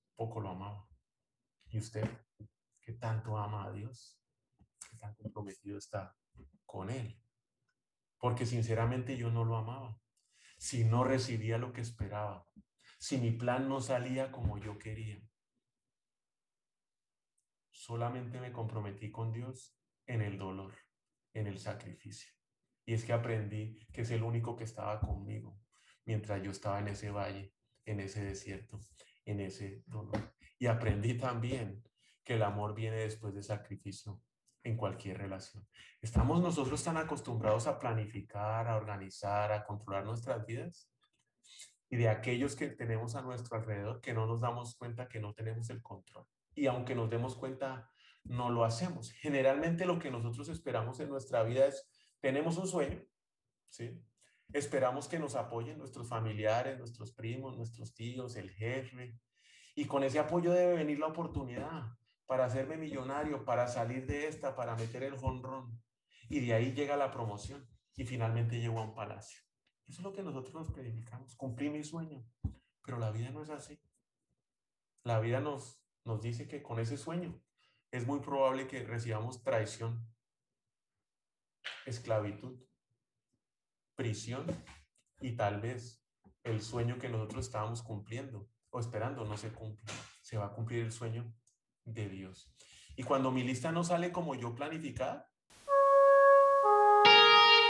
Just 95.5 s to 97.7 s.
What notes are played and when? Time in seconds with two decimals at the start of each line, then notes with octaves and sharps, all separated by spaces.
95.70 C#5
96.65 G#4
97.06 A#4